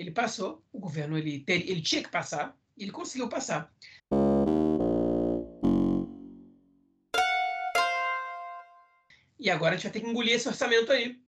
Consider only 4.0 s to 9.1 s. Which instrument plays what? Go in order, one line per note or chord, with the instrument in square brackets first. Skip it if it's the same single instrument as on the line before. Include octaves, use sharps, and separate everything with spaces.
[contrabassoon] C#2
D#2
A#1
F#1
[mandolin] F5 F#5
C5 F5